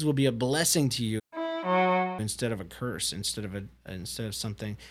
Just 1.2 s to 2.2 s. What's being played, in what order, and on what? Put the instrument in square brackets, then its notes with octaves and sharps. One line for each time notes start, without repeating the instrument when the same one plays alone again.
[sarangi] E4
F#3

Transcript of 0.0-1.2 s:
will be a blessing to you